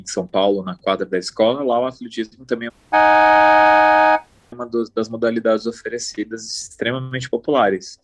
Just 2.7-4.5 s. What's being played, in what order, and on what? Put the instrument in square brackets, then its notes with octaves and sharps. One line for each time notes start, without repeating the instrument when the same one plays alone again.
[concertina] D#4 F#5 G#5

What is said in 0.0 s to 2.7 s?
em São Paulo, na quadra da escola, lá o atletismo também é